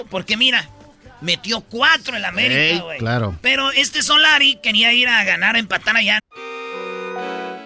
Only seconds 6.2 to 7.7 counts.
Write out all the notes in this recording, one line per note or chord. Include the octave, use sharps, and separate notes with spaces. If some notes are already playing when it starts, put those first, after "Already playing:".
C4 G4 A#4 D#6
F#3 B4
A3 C#4 E4 F#5